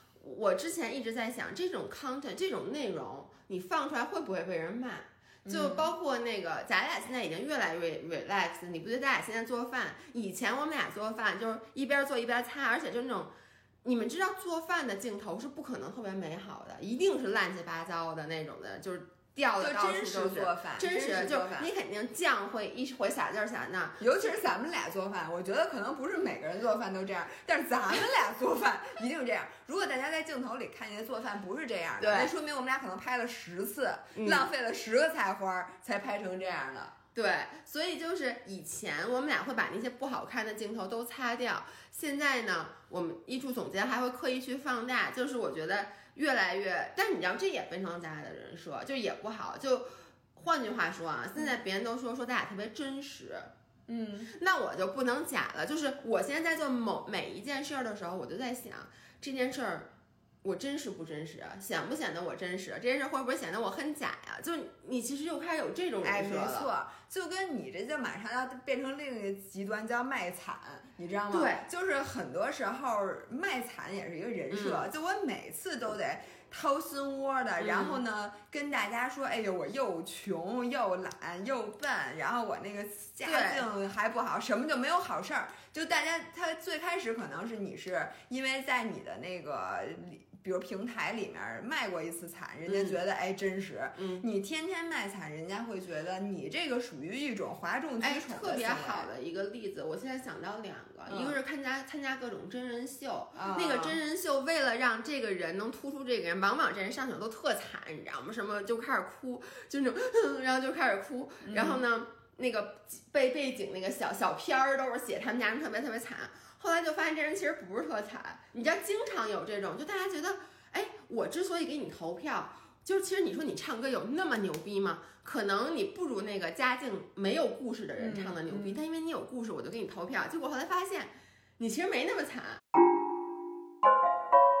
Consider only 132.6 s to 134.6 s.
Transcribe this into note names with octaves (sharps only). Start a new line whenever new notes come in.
D4 F4 G4 G#4 G5 A#5
B4 C5 D#5 G#5 C6
E5 F5
C#5 E5 F5 B5 C#6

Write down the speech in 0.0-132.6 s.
我之前一直在想，这种 content 这种内容你放出来会不会被人骂？就包括那个，咱俩现在已经越来越 relax。你不觉得咱俩现在做饭？以前我们俩做饭就是一边做一边擦，而且就那种，你们知道做饭的镜头是不可能特别美好的，一定是乱七八糟的那种的，就是。掉的到处都是，真实就你肯定酱会一会撒这儿撒那，尤其是咱们俩做饭，我觉得可能不是每个人做饭都这样，但是咱们俩做饭一定这样。如果大家在镜头里看见做饭不是这样的，那说明我们俩可能拍了十次，浪费了十个菜花才拍成这样的。对，所以就是以前我们俩会把那些不好看的镜头都擦掉，现在呢，我们艺术总监还会刻意去放大，就是我觉得越来越，但是你知道这也变成咱俩的人设，就也不好。就换句话说啊，现在别人都说说咱俩特别真实，嗯，那我就不能假了。就是我现在在做某每一件事儿的时候，我就在想这件事儿。我真实不真实啊？显不显得我真实？这件事会不会显得我很假呀？就你其实又开始有这种人设了。没错，就跟你这就马上要变成另一个极端，叫卖惨，你知道吗？对，就是很多时候卖惨也是一个人设。就我每次都得掏心窝的，然后呢跟大家说，哎呦，我又穷又懒又笨，然后我那个家境还不好，什么就没有好事儿。就大家他最开始可能是你是因为在你的那个里。比如平台里面卖过一次惨，人家觉得哎真实。嗯，你天天卖惨，人家会觉得你这个属于一种哗众取宠特别好的一个例子，我现在想到两个，一个是参加参加各种真人秀，那个真人秀为了让这个人能突出这个人，往往这人上场都特惨，你知道吗？什么就开始哭，就那种，然后就开始哭，然后呢，那个背背景那个小小片儿都是写他们家人特别特别惨。后来就发现这人其实不是特惨，你知道，经常有这种，就大家觉得，哎，我之所以给你投票，就是其实你说你唱歌有那么牛逼吗？可能你不如那个家境没有故事的人唱的牛逼，但因为你有故事，我就给你投票。结果后来发现，你其实没那么惨，